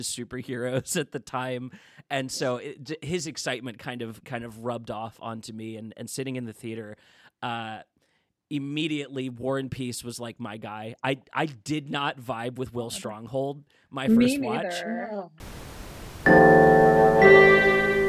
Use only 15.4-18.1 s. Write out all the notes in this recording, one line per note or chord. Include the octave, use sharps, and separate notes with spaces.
D#2 A2 D#3 F3 A6
G#1 G4 B6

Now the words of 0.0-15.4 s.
superheroes at the time and so it, his excitement kind of kind of rubbed off onto me and and sitting in the theater uh immediately Warren Peace was like my guy. I I did not vibe with Will Stronghold my first Me watch. neither.